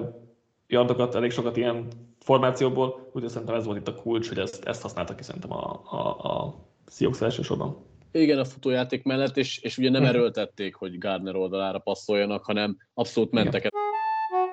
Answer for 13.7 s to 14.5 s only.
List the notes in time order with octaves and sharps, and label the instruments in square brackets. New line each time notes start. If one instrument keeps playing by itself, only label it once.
[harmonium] G#4
A5
F#4